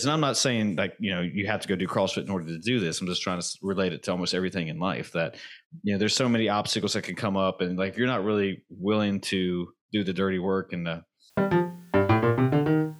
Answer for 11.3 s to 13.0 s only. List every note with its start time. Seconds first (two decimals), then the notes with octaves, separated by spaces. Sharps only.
11.37 G3
11.51 F3
11.94 G2
12.09 A2
12.23 A#2
12.38 C3
12.52 D3
12.66 D#3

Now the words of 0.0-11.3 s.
And I'm not saying like, you know, you have to go do CrossFit in order to do this. I'm just trying to relate it to almost everything in life that, you know, there's so many obstacles that can come up. And like, you're not really willing to do the dirty work and to